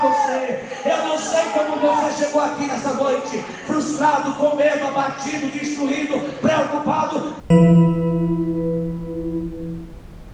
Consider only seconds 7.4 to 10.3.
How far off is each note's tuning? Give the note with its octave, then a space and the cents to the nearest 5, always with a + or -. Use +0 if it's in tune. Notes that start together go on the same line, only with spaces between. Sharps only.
E3 +45 E4 -15 B4 +0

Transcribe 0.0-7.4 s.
você. Eu não sei como você chegou aqui nessa noite, frustrado, com medo, abatido, destruído, preocupado.